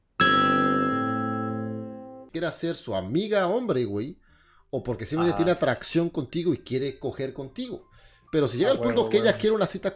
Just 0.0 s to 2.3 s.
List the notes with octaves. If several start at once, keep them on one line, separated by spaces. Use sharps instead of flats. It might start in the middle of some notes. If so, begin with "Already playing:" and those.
G1 C4 G4 E6 G#6
A2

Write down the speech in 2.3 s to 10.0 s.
quiere hacer su amiga hombre, güey. O porque simplemente ah. tiene atracción contigo y quiere coger contigo. Pero si llega ah, punto que ella quiere una cita